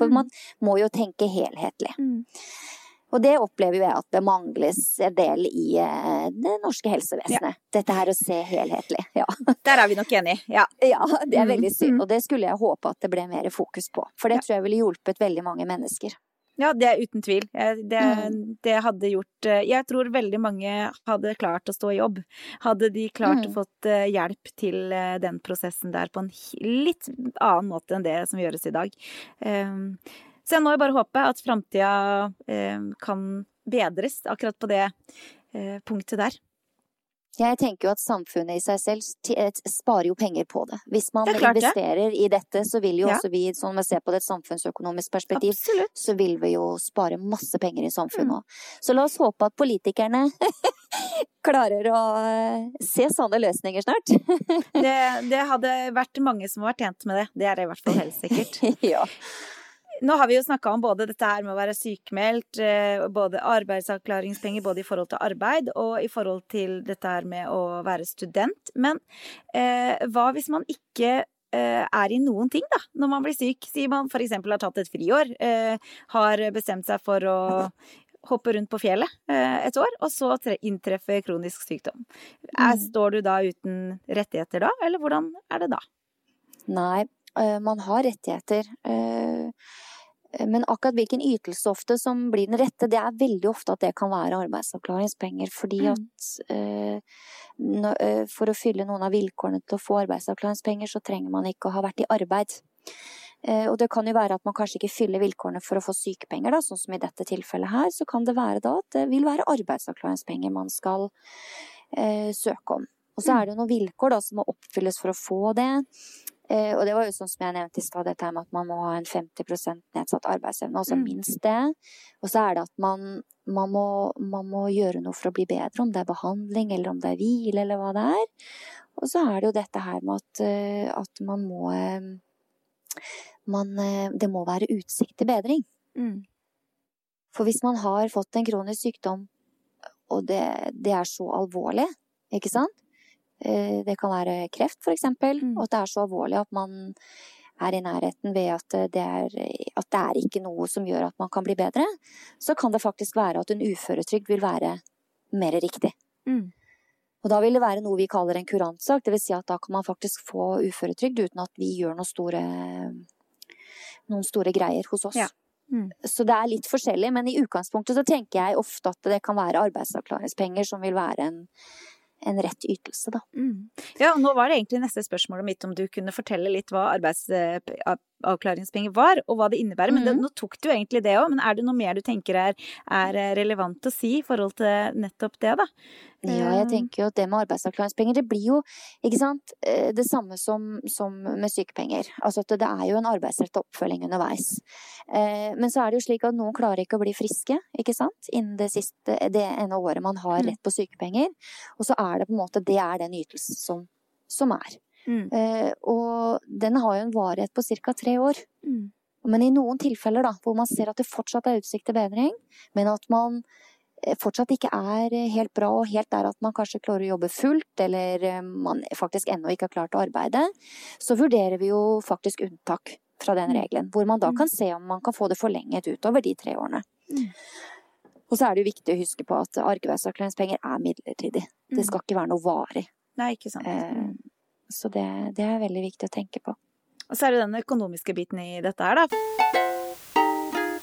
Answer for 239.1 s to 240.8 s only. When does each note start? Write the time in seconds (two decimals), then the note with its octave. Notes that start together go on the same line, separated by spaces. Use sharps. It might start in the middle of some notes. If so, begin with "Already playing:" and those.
239.12 A4
239.39 F#5 A5
239.53 F4 C5 E5 F#5
240.16 D#4 G4 A4 A#5
240.52 D#4 F4 G#4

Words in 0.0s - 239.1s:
For mm. man må jo tenke helhetlig. Og det opplever jeg at det mangles en del i eh, det norske helsevesenet. Ja. Dette her å se helhetlig. Ja. Der er vi nok enige. Ja. ja, det er veldig synd. Mm. Og det skulle jeg håpe at det ble mer fokus på. For det tror jeg ville hjulpet veldig mange mennesker. Ja, det er uten tvil. Det, mm. det, hadde gjort eh, Jeg tror veldig mange hadde klart å stå i jobb. Hadde de klart mm. å fått eh, hjelp til den prosessen der på en litt annen måte enn det som gjøres i dag. Så jeg må jo bare håpe at framtida eh, kan bedres akkurat på det eh, punktet der. Jeg tenker jo at samfunnet i seg selv sparer jo penger på det. Hvis man det investerer det. i dette, så vil jo ja. også vi, sånn vi ser på det et samfunnsøkonomisk perspektiv, Absolutt. så vil vi jo spare masse penger i samfunnet òg. Mm. Så la oss håpe at politikerne klarer å eh, se sånne løsninger snart. det, det, hadde vært mange som vært tjent med det. Det er i hvert fall helt sikkert. ja. Nå har vi jo snakka om både dette her med å være sykemeldt, eh, både arbeidsavklaringspenger både i forhold til arbeid og i forhold til dette her med å være student. Men eh, hva hvis man ikke eh, er i noen ting, da, når man blir syk? Sier man f.eks. har tatt et friår, eh, har bestemt seg for å hoppe rundt på fjellet eh, et år, og så inntreffer kronisk sykdom. Er, mm. står du da uten rettigheter da, eller hvordan er det da? Nei, man har rettigheter. Men akkurat hvilken ytelse ofte som blir den rette, det er veldig ofte at det kan være arbeidsavklaringspenger. Fordi mm. at for å fylle noen av vilkårene til å få arbeidsavklaringspenger, så trenger man ikke å ha vært i arbeid. Og det kan jo være at man kanskje ikke fyller vilkårene for å få sykepenger, da, sånn som i dette tilfellet her. Så kan det være da at det vil være arbeidsavklaringspenger man skal eh, søke om. Og så er det noen vilkår da som må oppfylles for å få det. Eh, og det var jo sånn som jeg nevnte i stad, dette med at man må ha en 50% nedsatt arbeidsevne, altså minst det. Og så er det at man, man, må, man, må, gjøre noe for å bli bedre, om det er behandling eller om det er hvile eller hva det er. Og så er det jo dette her med at, eh, at man må eh, man, Det må være utsikt til bedring. Mm. For hvis man har fått en kronisk sykdom, og det, det er så alvorlig, ikke sant, det kan være kreft, eksempel, mm. og at det er så alvorlig at man er i nærheten ved at det, er, at det er ikke noe som gjør at man kan bli bedre, så kan det faktisk være at en uføretrygd vil være mer riktig. Mm. Og da vil det være noe vi kaller en kurantsak, dvs. Si at da kan man faktisk få uføretrygd uten at vi gjør noen store, noen store greier hos oss. Ja. Mm. Så det er litt forskjellig, men i utgangspunktet så tenker jeg ofte at det kan være arbeidsavklaringspenger som vil være en, en rett ytelse, da. Mm. Ja, og nå var det egentlig neste spørsmålet mitt om du kunne fortelle litt hva arbeidsavklaringspenger var, og hva det innebærer. Men det, mm. nå tok du egentlig det òg, men er det noe mer du tenker er, er, relevant å si i forhold til nettopp det, da? Ja, jeg eh. tenker jo at det med arbeidsavklaringspenger, det blir jo ikke sant, eh, det samme som, som med sykepenger. Altså at det er jo en arbeidsrettet oppfølging underveis. Eh, men så er det jo slik at noen klarer ikke å bli friske, ikke sant, innen det siste, det ene året man har mm. rett på sykepenger. Og så er det på en måte, det er den ytelsen som, som er. Mm. Og den har jo en varighet på ca. tre år. Mm. Men i noen tilfeller da, hvor man ser at det fortsatt er utsikt til bedring, men at man Eh, fortsatt ikke er eh, helt bra, og helt der at man kanskje klarer å jobbe fullt, eller eh, man faktisk ennå ikke har klart å arbeide, så vurderer vi jo faktisk unntak fra den mm. regelen. Hvor man da mm. kan se om man kan få det forlenget utover de tre årene. Mm. Og så er det jo viktig å huske på at arbeidsavklaringspenger er midlertidig. Det skal ikke være noe varig. Nei, ikke sant. Så det, det er veldig viktig å tenke på. Og så er det den økonomiske biten i dette her, da.